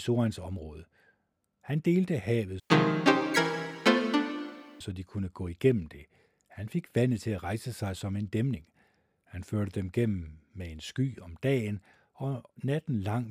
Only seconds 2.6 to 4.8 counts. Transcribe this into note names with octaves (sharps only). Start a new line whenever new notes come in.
C3 D#3 F3 F#3 G#3
C#4 D#4 G4 C5
E3 A#4 G#6 B6 C#7
A3 B3 F4 C5
D4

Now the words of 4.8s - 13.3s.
så de kunne gå igennem det. Han fik vandet til at rejse sig som en dæmning. Han førte dem gennem med en sky om dagen, og natten lang